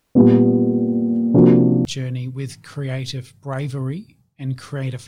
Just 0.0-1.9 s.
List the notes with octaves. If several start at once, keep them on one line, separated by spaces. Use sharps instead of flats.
A#2 G3 B3
C3 F3 A#3 D4 F#4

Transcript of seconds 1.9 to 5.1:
journey with creative bravery and creative